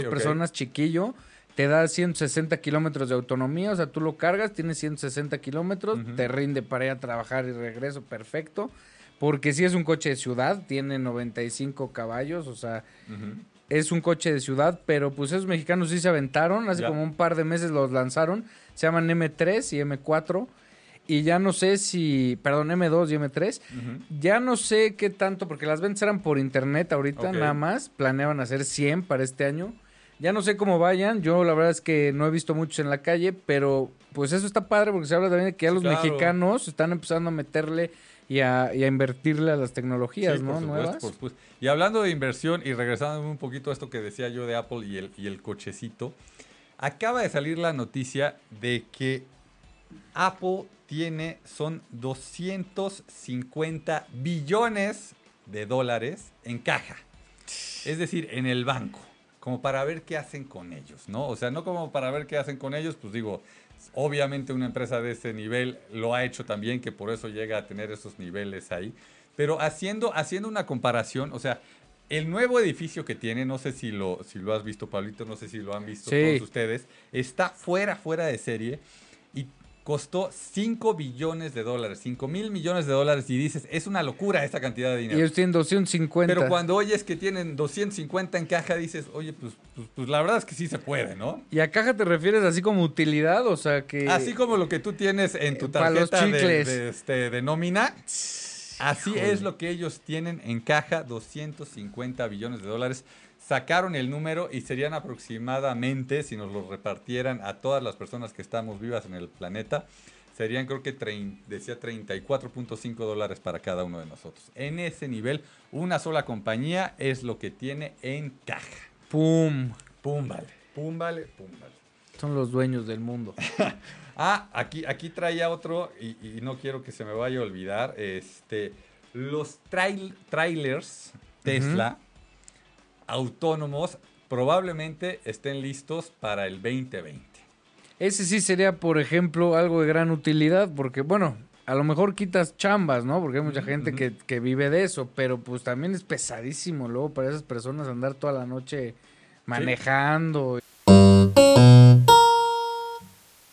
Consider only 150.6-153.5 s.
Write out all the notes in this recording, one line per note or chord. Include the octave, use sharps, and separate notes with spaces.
G2
C#4
B2
A#4